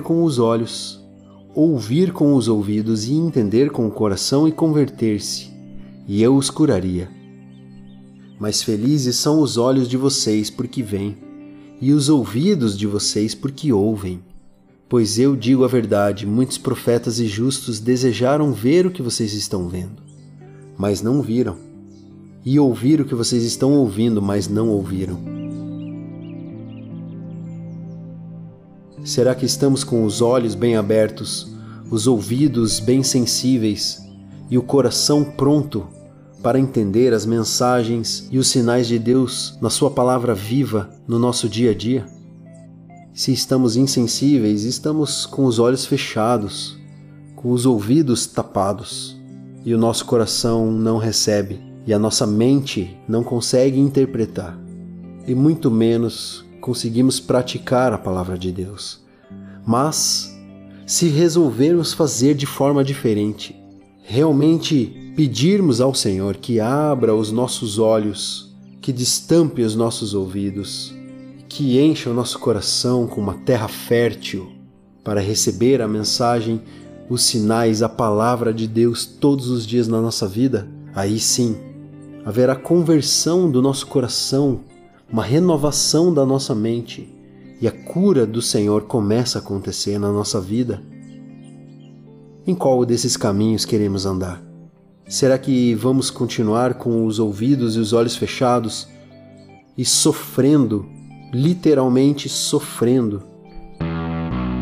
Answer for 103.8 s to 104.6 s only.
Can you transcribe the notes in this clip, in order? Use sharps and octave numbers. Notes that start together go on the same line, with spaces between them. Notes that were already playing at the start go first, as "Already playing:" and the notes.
E2
B1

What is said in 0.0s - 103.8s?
com os olhos, ouvir com os ouvidos e entender com o coração e converter-se, e eu os curaria. Mas felizes são os olhos de vocês porque veem, e os ouvidos de vocês porque ouvem. Pois eu digo a verdade: muitos profetas e justos desejaram ver o que vocês estão vendo mas não viram, e ouvir o que vocês estão ouvindo, mas não ouviram. Será que estamos com os olhos bem abertos, os ouvidos bem sensíveis e o coração pronto para entender as mensagens e os sinais de Deus na Sua palavra viva no nosso dia a dia? Se estamos insensíveis, estamos com os olhos fechados, com os ouvidos tapados e o nosso coração não recebe e a nossa mente não consegue interpretar, e muito menos conseguimos praticar a palavra de Deus. Mas, se resolvermos fazer de forma diferente, realmente pedirmos ao Senhor que abra os nossos olhos, que destampe os nossos ouvidos, que encha o nosso coração com uma terra fértil para receber a mensagem os sinais, a palavra de Deus todos os dias na nossa vida, aí sim haverá conversão do nosso coração, uma renovação da nossa mente e a cura do Senhor começa a acontecer na nossa vida. Em qual desses caminhos queremos andar? Será que vamos continuar com os ouvidos e os olhos fechados e sofrendo, literalmente sofrendo,